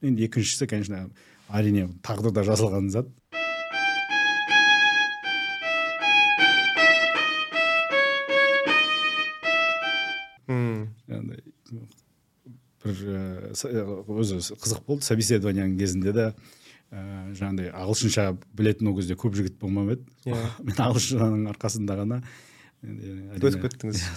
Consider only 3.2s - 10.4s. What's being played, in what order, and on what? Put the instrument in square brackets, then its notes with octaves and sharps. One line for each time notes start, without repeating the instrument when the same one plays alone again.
[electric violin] E5
G5
G#5
G#5
G5
E5
G#5
G5
E5
D#5
E5
C#5
C#5
D#5
E5
G5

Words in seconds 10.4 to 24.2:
Жаңағыдай бір өзі қызық болды. Собеседованияның кезінде де ыыы жаңағыдай ағылшынша білетін ол кезде көп жігіт болмап еді. Иә. Мен ағылшыншаның арқасында ғана өтіп кеттіңіз.